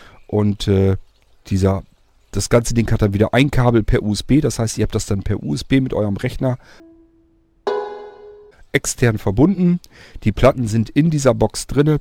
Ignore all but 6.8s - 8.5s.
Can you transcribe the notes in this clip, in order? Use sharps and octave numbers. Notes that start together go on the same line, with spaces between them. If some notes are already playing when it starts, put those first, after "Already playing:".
Already playing: E4
G#4 B4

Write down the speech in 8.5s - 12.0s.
extern verbunden. Die Platten sind in dieser Box drin.